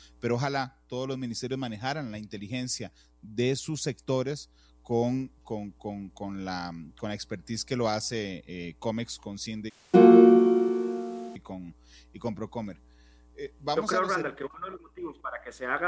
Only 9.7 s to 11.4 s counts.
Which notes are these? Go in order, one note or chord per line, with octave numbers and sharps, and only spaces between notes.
A3 A#3 F4 F#4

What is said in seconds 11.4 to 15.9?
y con, y con Procomer. Eh, vamos Yo creo, a Randall, que uno de los motivos para que se haga